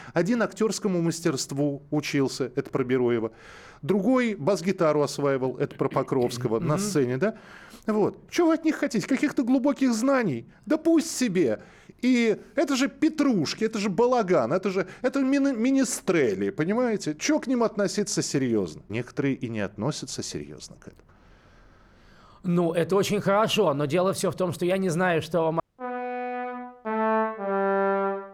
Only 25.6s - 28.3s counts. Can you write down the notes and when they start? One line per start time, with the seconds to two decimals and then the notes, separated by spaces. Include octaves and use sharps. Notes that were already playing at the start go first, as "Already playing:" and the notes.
25.81 B3
26.86 A3
27.39 G3